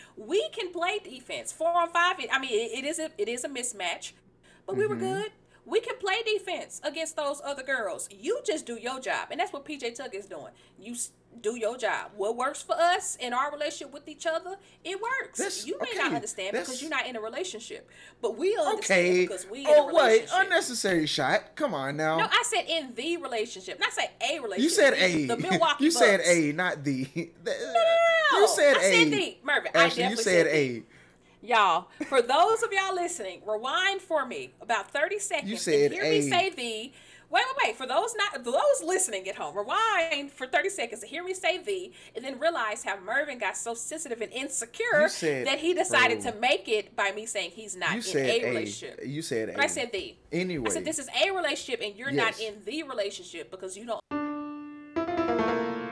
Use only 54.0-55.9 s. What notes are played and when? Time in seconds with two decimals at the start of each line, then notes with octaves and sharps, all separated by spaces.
54.11 D4
54.96 E4
55.08 F4
55.17 E4
55.28 A#3
55.39 A3
55.48 A#3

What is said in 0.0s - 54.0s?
We can play defense four on five. I mean, it, it is a it is a mismatch, but we were mm-hmm. good. We can play defense against those other girls. You just do your job, and that's what PJ Tucker is doing. You do your job. What works for us in our relationship with each other, it works. That's- you may not understand because you're not in a relationship, but we understand Okay. because we in Oh a wait, unnecessary shot. Come on now. No, I said in the relationship, not say a relationship. you said a. The Milwaukee you said a, not the. No, You said I a. said the. Mervin, I Ashley, you said said a. Y'all, for those of y'all listening, rewind for me about 30 seconds. You said and hear me say the. Wait, wait, wait. For those not those listening at home, rewind for 30 seconds to hear me say the, and then realize how Mervin got so sensitive and insecure said- that he decided bro. to make it by me saying he's not in a a. relationship. You said a. I said the. Anyway. I said this is a relationship and you're not in the relationship because you don't